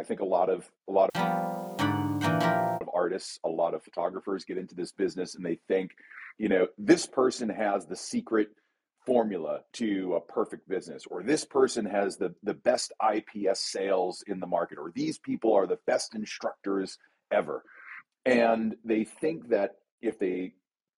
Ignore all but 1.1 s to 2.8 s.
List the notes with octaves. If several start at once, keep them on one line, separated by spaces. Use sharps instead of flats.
F3 G3 A#3 B3
G#2 D3 D5 F#5 B5
A#2 E3 A#3 C5 F#5
F3 E4 F4 G4 A#4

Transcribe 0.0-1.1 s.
I think a lot of a lot